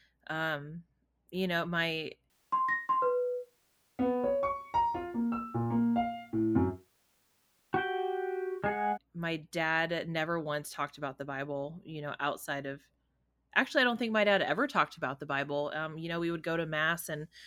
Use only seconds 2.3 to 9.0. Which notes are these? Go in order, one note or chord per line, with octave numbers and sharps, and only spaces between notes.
C6
A#6
C6
B4
B3
C#5
C#6
A#5
F4
A#3
E6
A#2
A#3
F5
A2
F#2
F#4 G4 G5
G#3 G#4 F#5